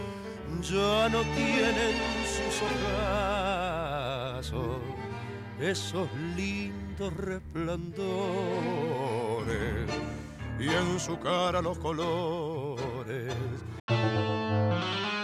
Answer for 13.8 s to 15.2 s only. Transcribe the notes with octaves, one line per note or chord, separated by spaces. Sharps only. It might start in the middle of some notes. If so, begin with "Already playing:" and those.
A#2 A3
A2
G#2
G#2
G#2
F3
F#3
G3
G#3